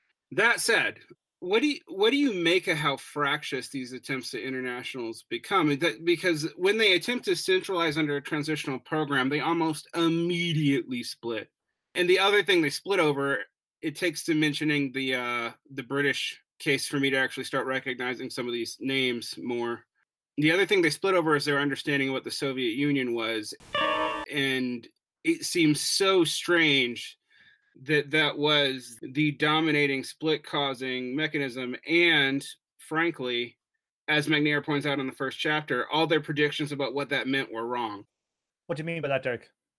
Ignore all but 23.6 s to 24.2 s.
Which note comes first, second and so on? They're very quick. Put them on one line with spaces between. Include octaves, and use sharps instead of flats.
D5 C#5 D#4 B4 A4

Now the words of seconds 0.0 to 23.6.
That said, what do you what do you make of how fractious these attempts at internationals become? Because when they attempt to centralize under a transitional program, they almost immediately split and the other thing they split over, it takes to mentioning the uh, the British case for me to actually start recognizing some of these names more. The other thing they split over is their understanding of what the Soviet Union was,